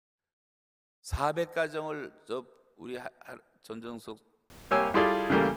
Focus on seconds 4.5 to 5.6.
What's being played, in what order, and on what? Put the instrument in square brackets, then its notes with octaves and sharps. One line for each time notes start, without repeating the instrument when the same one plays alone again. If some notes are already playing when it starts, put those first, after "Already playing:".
[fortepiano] C2 A#3 G4 C#5 G#5 E6
G3 E4 F4 G#4 A4 D5
C#3 E3 G3 A3 A#3